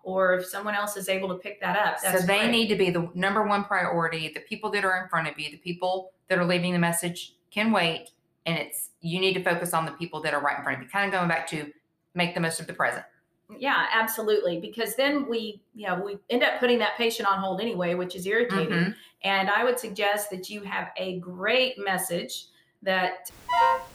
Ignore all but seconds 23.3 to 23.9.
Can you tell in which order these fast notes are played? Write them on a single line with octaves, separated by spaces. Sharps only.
B5 F5 A#5 C5